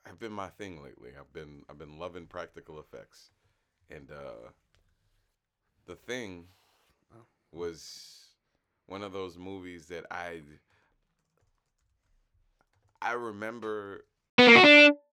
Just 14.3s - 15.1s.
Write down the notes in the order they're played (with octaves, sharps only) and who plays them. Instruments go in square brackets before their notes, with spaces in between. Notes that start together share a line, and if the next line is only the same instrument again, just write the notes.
[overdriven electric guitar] B3
A#3
F#4
D4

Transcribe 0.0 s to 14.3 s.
have been my thing lately. I've been I've been loving practical effects, and uh, the thing was one of those movies that I I remember